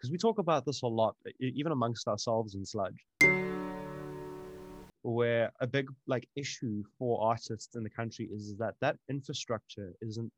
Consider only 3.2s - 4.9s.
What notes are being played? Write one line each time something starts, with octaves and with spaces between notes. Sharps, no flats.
D3 F#3 C7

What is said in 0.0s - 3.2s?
Because we talk about this a lot, even amongst ourselves in Sludge.